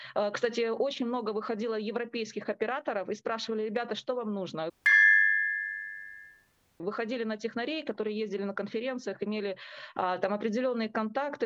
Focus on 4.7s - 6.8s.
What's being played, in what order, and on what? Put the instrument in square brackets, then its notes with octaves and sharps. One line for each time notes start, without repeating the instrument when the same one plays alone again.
[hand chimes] G#6 A6 C7